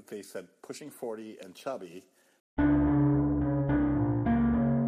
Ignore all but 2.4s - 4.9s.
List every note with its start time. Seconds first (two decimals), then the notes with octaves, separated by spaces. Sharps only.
2.58 C#2 D4
2.86 C#3
3.13 C#2
3.41 C#3
3.69 C2 D4
3.97 A#2
4.25 C#2 A#3
4.53 C#3